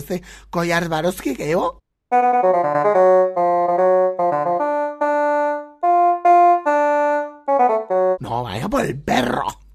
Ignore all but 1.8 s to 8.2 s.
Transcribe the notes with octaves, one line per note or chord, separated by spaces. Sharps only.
B3
B3
B3
F#3
F3
D3
D3
G#3
F#3
F3
F3
F#3
F3
D3
F3
D4
D4
F4
F4
D4
C#4
B3
A3
F#3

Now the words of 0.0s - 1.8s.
este collar Swarovski que llevo?